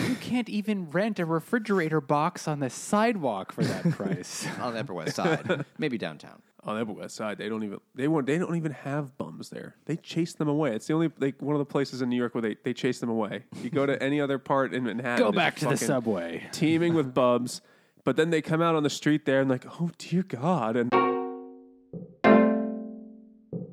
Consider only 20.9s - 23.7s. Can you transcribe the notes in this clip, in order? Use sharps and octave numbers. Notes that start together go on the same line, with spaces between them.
C4 F#4 A#4
G3 A3 C4 F4